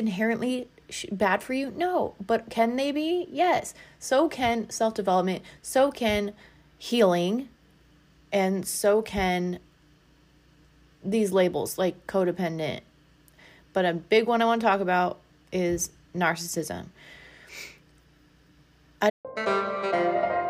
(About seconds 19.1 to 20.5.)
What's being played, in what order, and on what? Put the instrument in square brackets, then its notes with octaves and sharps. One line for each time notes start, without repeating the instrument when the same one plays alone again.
[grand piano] C5
[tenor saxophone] A3 [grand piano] D5
[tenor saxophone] G3 [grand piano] C5 D#5
[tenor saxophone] G3
[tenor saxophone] F3 [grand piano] D5 F5
[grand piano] D#5
F5
C5 D#5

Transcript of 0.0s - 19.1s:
inherently bad for you? No. But can they be? Yes. So can self development, so can healing, and so can these labels like codependent. But a big one I want to talk about is narcissism. I